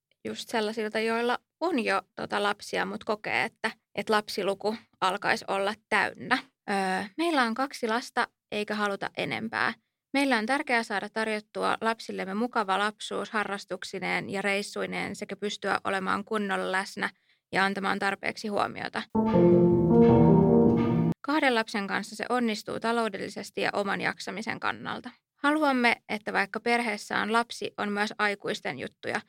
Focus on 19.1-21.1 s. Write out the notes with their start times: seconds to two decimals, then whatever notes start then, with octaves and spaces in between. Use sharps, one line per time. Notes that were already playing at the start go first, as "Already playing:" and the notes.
19.15 A3
19.33 F3
19.52 F3
19.71 E2
19.90 A#3
20.09 E2
20.28 G3
20.46 A#3
20.65 A#1
20.84 E3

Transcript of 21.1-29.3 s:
Kahden lapsen kanssa se onnistuu taloudellisesti ja oman jaksamisen kannalta. Haluamme, että vaikka perheessä on lapsi, on myös aikuisten juttuja.